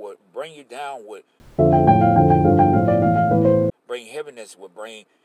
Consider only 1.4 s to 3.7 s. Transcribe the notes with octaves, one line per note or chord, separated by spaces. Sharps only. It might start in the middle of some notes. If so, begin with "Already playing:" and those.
F2 D3 F3 E5
G5
A2 F3 G5
F5
F2 D3 F3 G5
G5
G2 D3 F3 F5
G5
A2 F3 F5
D5
A2 E3 F5
F5
A2 E3 B4
C5